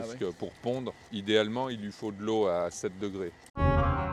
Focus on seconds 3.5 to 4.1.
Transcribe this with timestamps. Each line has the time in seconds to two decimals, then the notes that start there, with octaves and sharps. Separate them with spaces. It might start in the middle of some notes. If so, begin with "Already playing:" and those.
3.57 F1 D#2 C#3 C#4
3.77 A#3
3.82 C4
3.96 F#3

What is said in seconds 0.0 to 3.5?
parce que pour pondre, idéalement, il lui faut de l'eau à 7 degrés.